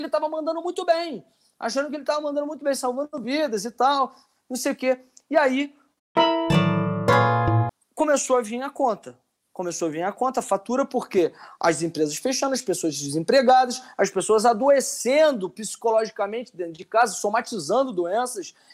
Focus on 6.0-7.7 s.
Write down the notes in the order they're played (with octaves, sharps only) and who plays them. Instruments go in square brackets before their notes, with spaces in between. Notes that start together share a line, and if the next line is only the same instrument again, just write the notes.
[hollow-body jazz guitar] E4 A#4 [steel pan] E5 B5
[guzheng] A2 D5 A5 [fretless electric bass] D#3 E3 F#3
[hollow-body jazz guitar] A#2 [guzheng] F4 G#4 [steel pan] B4 C#5
[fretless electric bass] A2